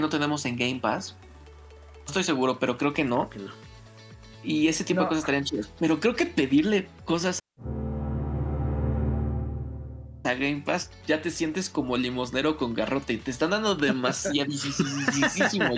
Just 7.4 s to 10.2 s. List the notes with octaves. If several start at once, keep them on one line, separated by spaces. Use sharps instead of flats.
D2 A2 C3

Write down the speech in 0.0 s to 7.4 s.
no tenemos en Game Pass. No estoy seguro, pero creo que no. Que no. Y ese tipo No. de cosas estarían chidas. Pero creo que pedirle cosas